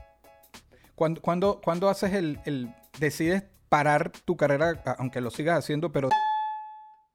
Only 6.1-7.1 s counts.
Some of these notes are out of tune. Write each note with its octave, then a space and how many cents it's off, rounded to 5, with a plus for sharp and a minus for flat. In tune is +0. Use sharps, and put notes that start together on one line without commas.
A5 -35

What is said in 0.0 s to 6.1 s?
¿Cuándo, cuándo- cuándo haces el, el- decides parar tu carrera, aunque lo sigas haciendo, pero